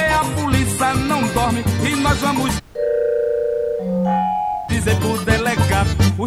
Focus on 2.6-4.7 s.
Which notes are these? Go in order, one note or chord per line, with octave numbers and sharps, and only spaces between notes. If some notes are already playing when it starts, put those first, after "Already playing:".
A#4 B4 D5
F#3 C5
F5 F#5 G#5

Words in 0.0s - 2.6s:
a polícia não dorme e nós vamos